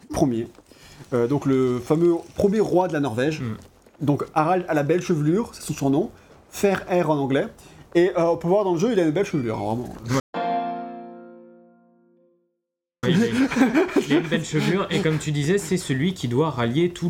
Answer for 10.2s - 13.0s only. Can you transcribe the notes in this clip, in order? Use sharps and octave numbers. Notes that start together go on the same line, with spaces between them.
F3 A#3 C4 F4